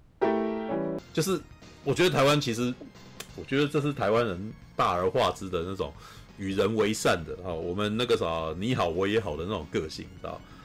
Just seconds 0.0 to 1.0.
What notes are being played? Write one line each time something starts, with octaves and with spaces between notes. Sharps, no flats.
A3 E4 G4 A#4
E3 G3 C#4